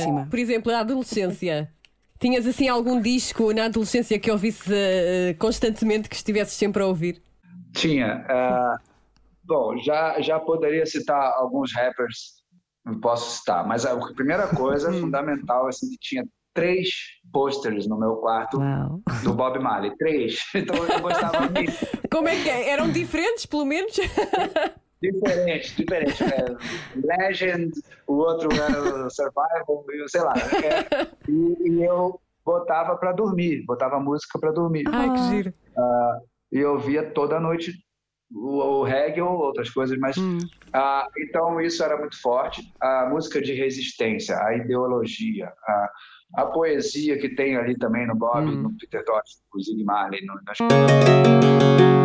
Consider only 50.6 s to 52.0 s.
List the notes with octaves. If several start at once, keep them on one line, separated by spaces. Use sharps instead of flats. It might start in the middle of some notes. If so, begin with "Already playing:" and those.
Already playing: A#3
C#3 C#5
C#3 D#5
F#3 D#5 E5
A#3
C#3
C#3
F#3